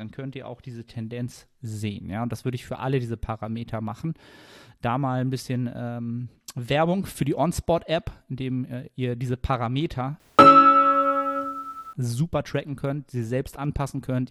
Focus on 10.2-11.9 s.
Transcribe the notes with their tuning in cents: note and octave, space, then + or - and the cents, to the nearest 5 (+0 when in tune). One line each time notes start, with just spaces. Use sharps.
C#4 +0 E6 +0